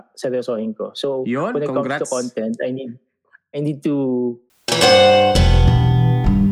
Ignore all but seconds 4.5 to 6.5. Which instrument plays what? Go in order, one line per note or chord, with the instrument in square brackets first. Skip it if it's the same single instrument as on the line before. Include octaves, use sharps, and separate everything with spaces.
[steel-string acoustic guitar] A#2 E3
G2 C5 F#5
[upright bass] E1 F3 [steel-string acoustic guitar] G2 B3
[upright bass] B2 E3
G2 D#3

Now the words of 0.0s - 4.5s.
seryosohin ko. So, Yun, when it comes congrats. to content, I need, I need to